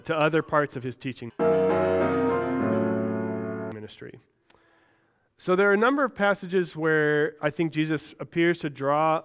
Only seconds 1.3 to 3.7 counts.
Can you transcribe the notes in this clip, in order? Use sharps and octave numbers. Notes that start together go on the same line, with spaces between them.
F#2 D#3 A#3
F#2 D#3 F#3
C3 D#3 A#3 D#4
C3 F3 C4 F4
A2 F#3 A3 C#4 F4